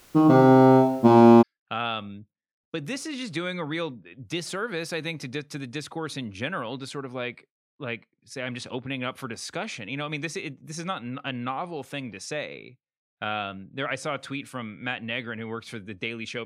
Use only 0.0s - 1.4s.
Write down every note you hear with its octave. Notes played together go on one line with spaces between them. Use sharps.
D#3
C3
A#2